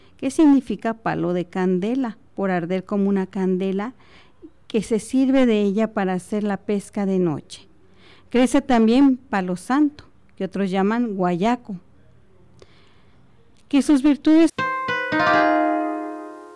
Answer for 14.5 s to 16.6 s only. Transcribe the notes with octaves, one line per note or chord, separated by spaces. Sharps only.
C5
B4
D#4
F4
G4
G#4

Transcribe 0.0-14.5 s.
que significa palo de candela, por arder como una candela, que se sirve de ella para hacer la pesca de noche. Crece también palo santo, que otros llaman guayaco, que sus virtudes